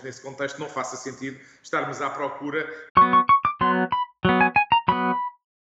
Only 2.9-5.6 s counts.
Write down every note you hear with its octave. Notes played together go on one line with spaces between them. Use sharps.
F#3 B3 C#6
C#6
C#6
D6
F#3 B3 C6
B5
F#3 B3
G#5
G#5
A#5
F#3 B3 B5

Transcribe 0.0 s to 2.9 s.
nesse contexto não faça sentido estarmos à procura